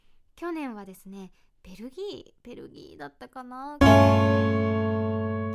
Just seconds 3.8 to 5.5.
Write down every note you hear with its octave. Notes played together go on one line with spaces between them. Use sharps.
G2 A#2 A3 C#4 F4 C#5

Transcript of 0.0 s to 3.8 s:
去年はですねベルギーベルギーだったかな？